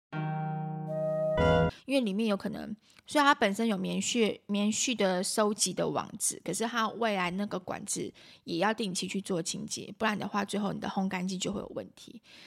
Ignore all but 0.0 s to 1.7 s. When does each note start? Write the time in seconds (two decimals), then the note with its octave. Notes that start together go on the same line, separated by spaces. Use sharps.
0.12 D#3 F#3
0.88 D#5
1.37 G#1 E2 G#3 C#4 B4 F5